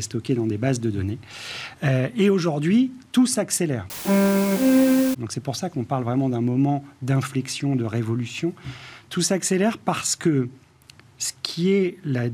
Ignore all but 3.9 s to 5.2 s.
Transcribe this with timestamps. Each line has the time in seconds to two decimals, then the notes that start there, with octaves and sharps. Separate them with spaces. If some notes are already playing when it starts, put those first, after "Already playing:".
4.07 G3
4.59 C4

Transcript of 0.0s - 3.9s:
stockés dans des bases de données. et aujourd'hui, tout s'accélère.